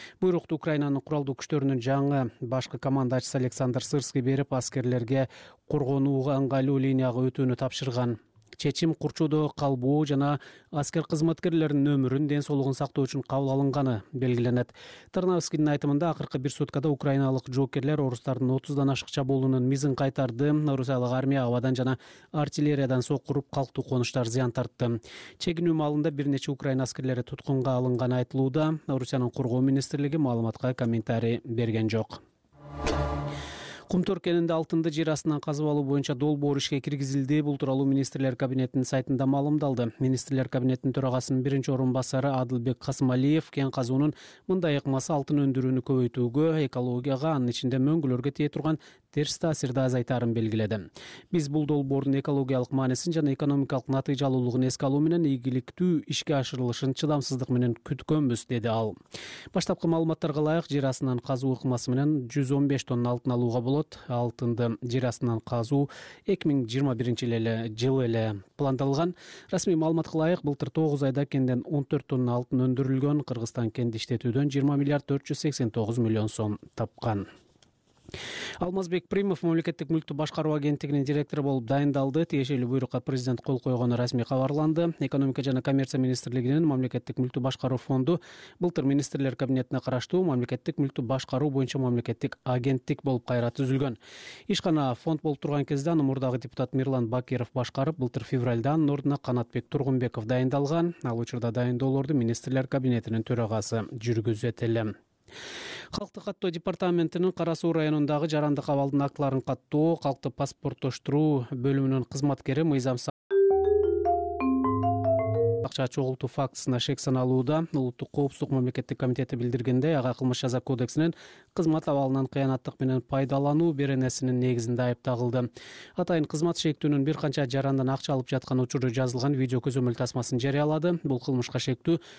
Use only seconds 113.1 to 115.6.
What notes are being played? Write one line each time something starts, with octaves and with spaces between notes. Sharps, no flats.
G4
D#2
G#4
F4
F5
C4
G#2
F5
E5
A2
A#4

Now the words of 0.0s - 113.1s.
Буйрукту украинанын куралдуу күчтөрүнүн жаңы башкы командачысы александр сырский берип аскерлерге коргонууга ыңгайлуу линияга өтүүнү тапшырган. Чечим курчоодо калбоо жана аскер кызматкерлеринин өмүрүн ден соолугун сактоо үчүн кабыл алынганы белгиленет. Тарнавскийдин айтымында акыркы бир суткада украиналык жоокерлер орустардын отуздан ашык чабуулунун мизин кайтарды орусиялык армия абадан жана артиллериядан сокку уруп калктуу конуштар зыян тартты. Чегинүү маалында бир нече украин аскерлери туткунга алынганы айтылууда орусиянын коргоо министрлиги маалыматка комментарий берген жок кумтөр кенинде алтынды жер астынан казып алуу боюнча долбоор ишке киргизилди. Бул тууралуу министрлер кабинетинин сайтында маалымдалды. Министрлер кабинетинин төрагасынын биринчи орун басары адылбек касымалиев кен казуунун мындай ыкмасы алтын өндүрүүнү көбөйтүүгө экологияга анын ичинде мөңгүлөргө тие турган терс таасирди азайтаарын белгиледи. Биз бул долбоордун экологиялык маанисин жана экономикалык натыйжалуулугун эске алуу менен ийгиликтүү ишке ашырылышын чыдамсыздык менен күткөнбүз деди ал. Баштапкы маалыматтарга ылайык жер астынан казуу ыкмасы менен жүз он беш тонна алтын алууга болот алтынды жер астынан казуу эки миң жыйырма биринчи жылы эле пландалган. Расмий маалыматка ылайык былтыр тогуз айда кенден он төрт тонна алтын өндүрүлгөн. Кыргызстан кенди иштетүүдөн жыйырма миллиард төрт жүз сексен тогуз миллион сом тапкан алмазбек примов мамлекеттик мүлктү башкаруу агенттигинин директору болуп дайындалды. Тиешелүү буйрукка президент кол койгону расмий кабарланды. Экономика жана коммерция министрлигинин мамлекеттик мүлктү башкаруу фонду былтыр министрлер кабинетине караштуу мамлекеттик мүлктү башкаруу боюнча мамлекеттик агенттик болуп кайра түзүлгөн ишкана фонд болуп турган кезде аны мурдагы депутат мирлан бакиров башкарып былтыр февралда анын ордуна канатбек тургунбеков дайындалган. Ал учурда дайындоолорду министрлер кабинетинин төрагасы жүргүзөт эле калкты каттоо департаментинин кара суу районундагы жаранды кабалдын актыларын каттоо калкты паспорттоштуруу бөлүмүнүн кызматкери мыйзамсыз